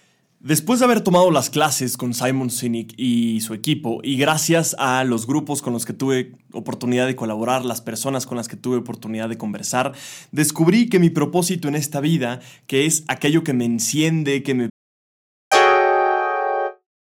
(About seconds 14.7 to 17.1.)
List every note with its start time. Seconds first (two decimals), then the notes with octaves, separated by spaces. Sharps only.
15.52 F#4 G#4 A4 C#5 D#5 G5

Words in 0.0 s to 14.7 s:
Después de haber tomado las clases con Simon Sinek y su equipo, y gracias a los grupos con los que tuve oportunidad de colaborar, las personas con las que tuve oportunidad de conversar, descubrí que mi propósito en esta vida, que es aquello que me enciende, que me